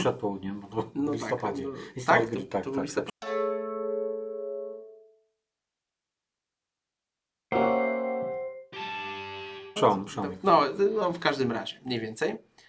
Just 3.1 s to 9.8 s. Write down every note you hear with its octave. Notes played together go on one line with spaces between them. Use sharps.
A3 G#4 A4 C#5
A#3 C#4 G4 C5 E5 F#5
G4 A5